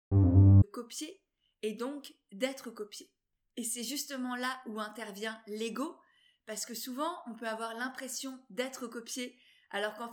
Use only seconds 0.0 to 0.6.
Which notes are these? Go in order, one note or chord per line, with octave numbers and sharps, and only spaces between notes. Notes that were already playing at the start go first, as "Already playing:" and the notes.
G2
F2
G2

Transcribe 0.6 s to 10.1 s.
copier et donc d'être copié. Et c'est justement là où intervient l'ego, parce que souvent on peut avoir l'impression d'être copié, alors qu'en